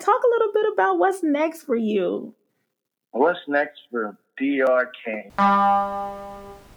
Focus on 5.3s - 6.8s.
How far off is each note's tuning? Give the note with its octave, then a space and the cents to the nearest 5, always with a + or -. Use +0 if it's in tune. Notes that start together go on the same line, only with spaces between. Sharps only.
G3 +30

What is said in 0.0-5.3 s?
Talk a little bit about what's next for you. What's next for DR King?